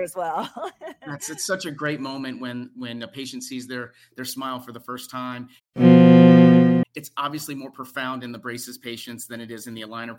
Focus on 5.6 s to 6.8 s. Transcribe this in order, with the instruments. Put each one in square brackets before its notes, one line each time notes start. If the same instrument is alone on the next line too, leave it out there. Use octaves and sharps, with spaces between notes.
[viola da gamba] B2 F3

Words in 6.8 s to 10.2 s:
It's obviously more profound in the braces patients than it it is in the aligner